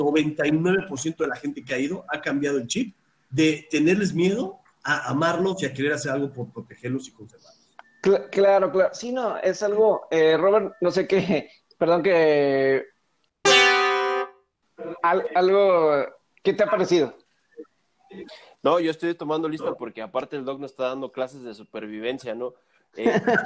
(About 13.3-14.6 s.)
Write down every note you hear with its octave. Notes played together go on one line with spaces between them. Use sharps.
B3 C4 G4